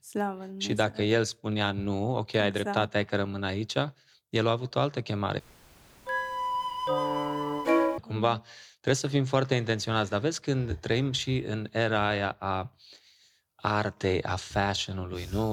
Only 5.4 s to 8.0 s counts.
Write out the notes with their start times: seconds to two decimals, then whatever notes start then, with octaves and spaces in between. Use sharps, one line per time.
6.07 C5 B5 G#6
6.87 D3 C5 D#6
7.66 C#4 E4 B4 D#5 D7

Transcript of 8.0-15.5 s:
Cumva mm. trebuie să fim foarte intenționați. Dar vezi când trăim și în era aia a artei, a fashion-ului, nu?